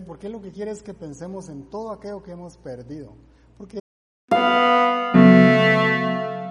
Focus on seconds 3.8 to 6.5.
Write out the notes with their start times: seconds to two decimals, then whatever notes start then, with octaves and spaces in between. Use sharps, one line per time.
4.31 B3 F5
5.14 C#3 F#3 A3 B3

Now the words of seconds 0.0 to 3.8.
porque lo que quiere es que pensemos en todo aquello que hemos perdido, porque